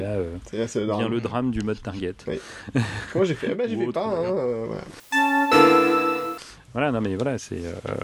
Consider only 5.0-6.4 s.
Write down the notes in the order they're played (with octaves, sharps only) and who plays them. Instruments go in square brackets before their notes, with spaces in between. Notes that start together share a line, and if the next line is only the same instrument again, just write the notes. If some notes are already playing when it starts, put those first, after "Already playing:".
[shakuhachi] C#4 [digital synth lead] A5
[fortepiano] D3 A#3 B3 [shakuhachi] E4 [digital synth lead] E6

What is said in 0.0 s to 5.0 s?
là, euh, le vient drame. le drame du mode target. Moi, j'ai fait, ah j'ai Ou fait autre, pas, hein, euh,